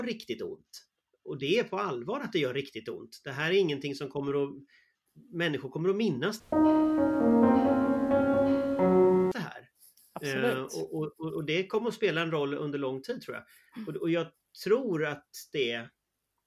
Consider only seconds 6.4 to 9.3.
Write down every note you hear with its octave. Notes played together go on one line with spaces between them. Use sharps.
D#4
C#4
A#3
C4
C#4
C#4
C#4
F#3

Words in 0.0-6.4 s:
riktigt ont. Och det är på allvar att det gör riktigt ont. Det här är ingenting som kommer att, människor kommer att minnas